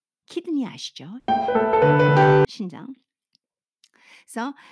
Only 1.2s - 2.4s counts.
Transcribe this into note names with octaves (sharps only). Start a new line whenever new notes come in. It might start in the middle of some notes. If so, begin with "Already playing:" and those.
A3 G5
B4
A3 A4
A4
D3 B4
B4
D3
G4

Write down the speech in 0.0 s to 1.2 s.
키드니 아시죠?